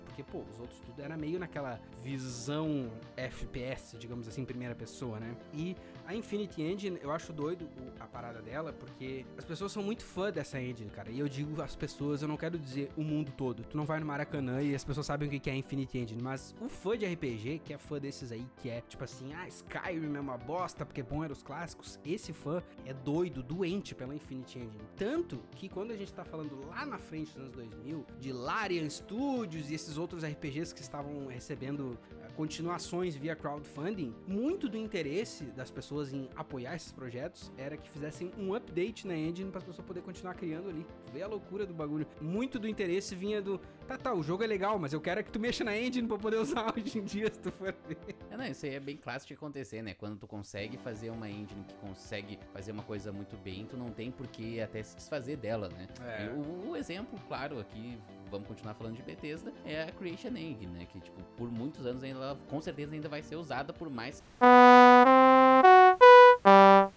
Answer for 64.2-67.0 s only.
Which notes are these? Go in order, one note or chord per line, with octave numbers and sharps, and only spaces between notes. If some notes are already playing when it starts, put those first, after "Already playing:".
B3
C4
F#4
B4
G3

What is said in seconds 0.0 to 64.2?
porque pô, os outros tudo era meio naquela visão FPS, digamos assim, primeira pessoa, né? E a Infinity Engine, eu acho doido a parada dela, porque as pessoas são muito fã dessa engine, cara. E eu digo as pessoas, eu não quero dizer o mundo todo. Tu não vai no Maracanã e as pessoas sabem o que é Infinity Engine, mas o fã de RPG, que é fã desses aí, que é tipo assim, ah, Skyrim é uma bosta porque bom eram os clássicos. Esse fã é doido, doente pela Infinity Engine. Tanto que quando a gente tá falando lá na frente dos anos 2000, de Larian Studios e esses outros RPGs que estavam recebendo uh, continuações via crowdfunding, muito do interesse das pessoas em apoiar esses projetos era que fizessem um update na engine para as pessoas poder continuar criando ali. Vê a loucura do bagulho. Muito do interesse vinha do, tá, tá, o jogo é legal, mas eu quero que tu mexa na engine para poder usar hoje em dia, se tu for ver. É, não, isso aí é bem clássico de acontecer, né? Quando tu consegue fazer uma engine que consegue fazer uma coisa muito bem, tu não tem por que até se desfazer dela, né? É. O, o, exemplo, claro, aqui vamos continuar falando de Bethesda, é a Creation Engine, né? Que, tipo, por muitos anos ainda ela, com certeza ainda vai ser usada, por mais